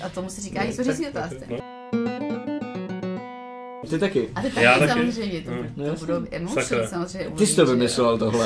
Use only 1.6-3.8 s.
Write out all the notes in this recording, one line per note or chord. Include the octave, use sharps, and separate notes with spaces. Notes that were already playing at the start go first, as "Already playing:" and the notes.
Already playing: B3
A#3
B3
D4
A#3
B3
D4
B3
F#3
F#3
F#3
B3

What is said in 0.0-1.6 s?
A tomu se říká tak- otázce. no.